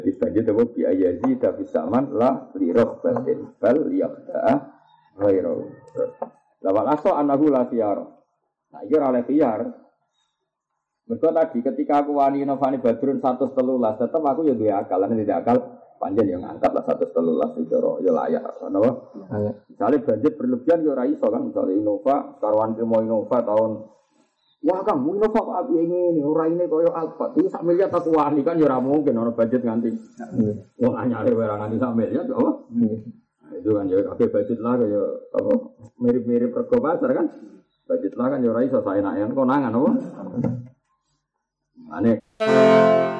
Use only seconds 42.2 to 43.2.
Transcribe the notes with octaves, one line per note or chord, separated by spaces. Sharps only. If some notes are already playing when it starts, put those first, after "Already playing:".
C3 F3 A3